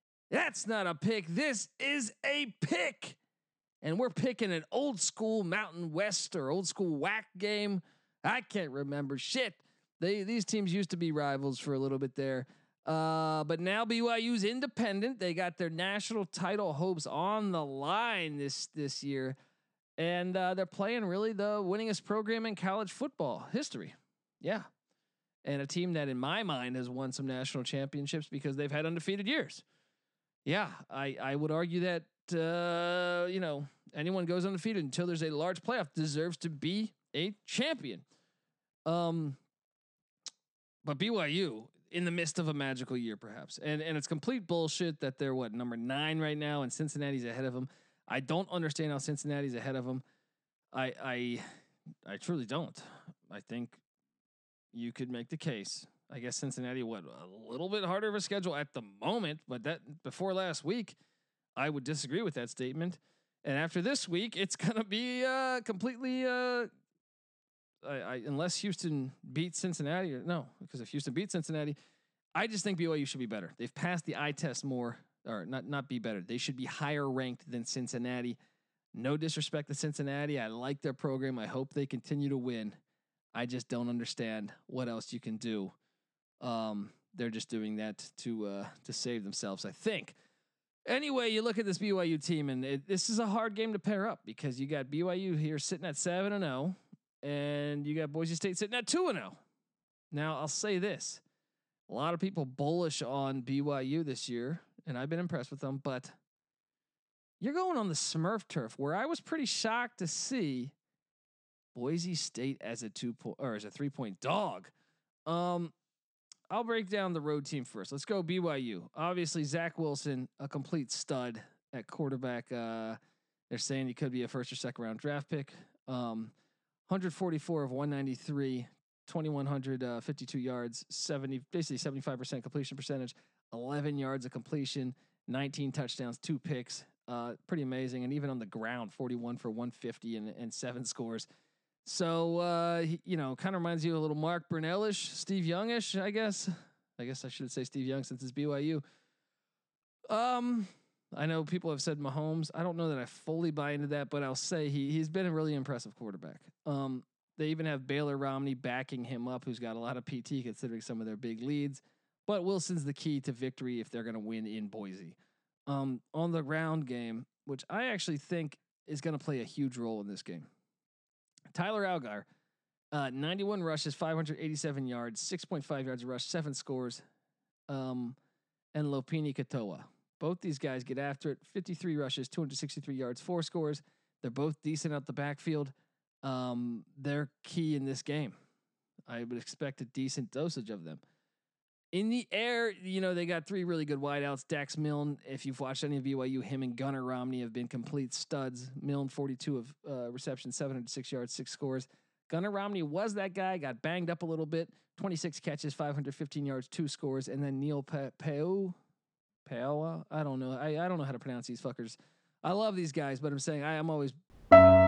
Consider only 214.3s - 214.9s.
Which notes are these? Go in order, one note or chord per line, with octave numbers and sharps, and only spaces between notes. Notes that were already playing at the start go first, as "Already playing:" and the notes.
F#2 E5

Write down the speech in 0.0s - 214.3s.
That's not a pick. This is a pick. And we're picking an old school Mountain West or old school WAC game. I can't remember shit. They these teams used to be rivals for a little bit there. Uh, but now BYU's independent. They got their national title hopes on the line this this year, and uh, they're playing really the winningest program in college football history. Yeah, and a team that, in my mind, has won some national championships because they've had undefeated years. Yeah, I I would argue that uh, you know anyone goes undefeated until there's a large playoff deserves to be a champion. Um, but BYU in the midst of a magical year, perhaps. And and it's complete bullshit that they're what number nine right now, and Cincinnati's ahead of them. I don't understand how Cincinnati's ahead of them. I I I truly don't. I think you could make the case. I guess Cincinnati what a little bit harder of a schedule at the moment, but that before last week, I would disagree with that statement. And after this week, it's gonna be uh, completely uh, I, I, unless Houston beats Cincinnati, or no, because if Houston beats Cincinnati, I just think BYU should be better. They've passed the eye test more, or not not be better. They should be higher ranked than Cincinnati. No disrespect to Cincinnati. I like their program. I hope they continue to win. I just don't understand what else you can do. Um, they're just doing that to uh, to save themselves, I think. Anyway, you look at this BYU team, and it, this is a hard game to pair up because you got BYU here sitting at seven and zero and you got Boise State sitting at 2 and 0. Now, I'll say this. A lot of people bullish on BYU this year, and I've been impressed with them, but you're going on the Smurf turf where I was pretty shocked to see Boise State as a two point or as a three point dog. Um, I'll break down the road team first. Let's go BYU. Obviously, Zach Wilson, a complete stud at quarterback. Uh, they're saying he could be a first or second round draft pick. Um, 144 of 193, 2152 uh, yards, 70 basically 75% completion percentage, 11 yards of completion, 19 touchdowns, two picks. Uh, pretty amazing. And even on the ground, 41 for 150 and, and seven scores. So, uh, you know, kind of reminds you a little Mark Brunellish, Steve Youngish, I guess. I guess I should say Steve Young since it's BYU. Um, I know people have said Mahomes. I don't know that I fully buy into that, but I'll say he he's been a really impressive quarterback. Um, they even have Baylor Romney backing him up, who's got a lot of PT considering some of their big leads. But Wilson's the key to victory if they're going to win in Boise. Um, on the ground game, which I actually think is going to play a huge role in this game. Tyler Allgeier, uh, 91 rushes, 587 yards, 6.5 yards rush, seven scores, um, and Lopini Katoa. Both these guys get after it. 53 rushes, 263 yards, four scores. They're both decent out the backfield. Um, they're key in this game. I would expect a decent dosage of them. In the air, you know, they got three really good wideouts. Dax Milne, if you've watched any of BYU, him and Gunnar Romney have been complete studs. Milne, 42 of uh, reception, 706 yards, six scores. Gunnar Romney was that guy, got banged up a little bit, 26 catches, 515 yards, two scores. And then Neil Pe- Peoa, I don't know. I, I don't know how to pronounce these fuckers. I love these guys, but I'm saying I, I'm always,